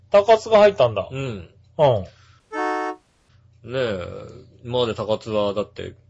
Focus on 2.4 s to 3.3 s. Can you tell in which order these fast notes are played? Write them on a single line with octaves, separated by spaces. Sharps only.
A4 D#4 F#4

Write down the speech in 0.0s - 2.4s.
高津が入ったんだ。うん。うん。